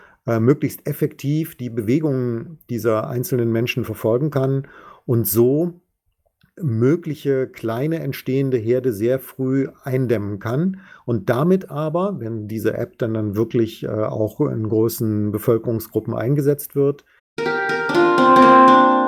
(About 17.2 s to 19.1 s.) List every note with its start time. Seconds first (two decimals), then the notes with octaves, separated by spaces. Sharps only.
17.38 A#4
17.46 G4
17.69 A#4
17.89 D4
17.95 F4
18.18 C4
18.36 C4
18.42 A#3
18.68 D4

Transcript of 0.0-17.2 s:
äh, möglichst effektiv die Bewegungen dieser einzelnen Menschen verfolgen kann und so mögliche kleine entstehende Herde sehr früh eindämmen kann und damit aber, wenn diese App dann, dann wirklich äh, auch in großen Bevölkerungsgruppen eingesetzt wird